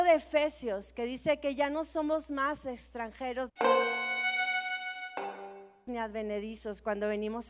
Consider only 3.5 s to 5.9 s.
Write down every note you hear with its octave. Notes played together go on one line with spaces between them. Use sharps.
A#3 C5 F#5
G3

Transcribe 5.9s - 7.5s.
ni advenedizos cuando venimos